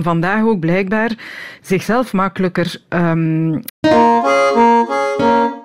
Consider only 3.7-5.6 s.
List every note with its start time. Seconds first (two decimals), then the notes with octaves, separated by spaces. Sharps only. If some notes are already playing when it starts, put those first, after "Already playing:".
3.84 D#4
3.91 A#3 F4
4.23 C#4 G#4
4.55 A#3
4.88 C#4 G#4
5.19 A#3 C#4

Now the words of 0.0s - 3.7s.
vandaag ook blijkbaar zichzelf makkelijker um,